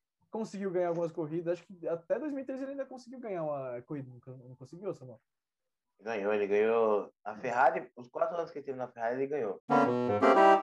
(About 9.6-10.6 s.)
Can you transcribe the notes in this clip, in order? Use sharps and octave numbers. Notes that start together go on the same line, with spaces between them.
D3 A#3 B3 C#4
B2
G#2
A3 A#3 C4 C#4 G4 G#4
G3 D#4 E4 G4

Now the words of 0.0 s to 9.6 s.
conseguiu ganhar algumas corridas. Acho que até 2013 ele ainda conseguiu ganhar uma corrida, não não conseguiu, Samuel? Ganhou, ele ganhou. A Ferrari, os quatro anos que ele teve na Ferrari, ele ganhou.